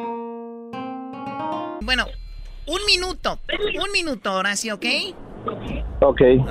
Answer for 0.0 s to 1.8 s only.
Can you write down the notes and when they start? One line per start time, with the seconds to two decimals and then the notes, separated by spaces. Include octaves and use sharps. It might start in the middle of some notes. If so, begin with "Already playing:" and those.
Already playing: A#3
0.73 C4
1.13 C#4
1.26 C#4
1.39 D#4
1.52 F4